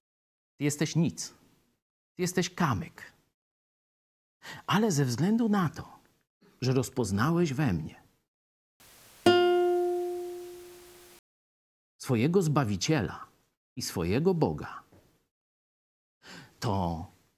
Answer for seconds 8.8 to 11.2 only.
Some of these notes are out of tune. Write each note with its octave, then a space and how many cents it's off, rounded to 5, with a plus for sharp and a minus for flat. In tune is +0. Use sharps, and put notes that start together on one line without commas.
F4 +25